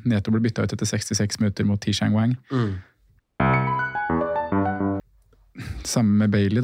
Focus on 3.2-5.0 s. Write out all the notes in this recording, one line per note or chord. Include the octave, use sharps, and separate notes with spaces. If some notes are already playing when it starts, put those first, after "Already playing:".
C2
C#7
B5
F#6
G#5
E2
D5
A5
G2
F#5
G2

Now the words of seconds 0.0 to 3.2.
Neto ble bytta ut etter 66 minutter mot Tishang Wang.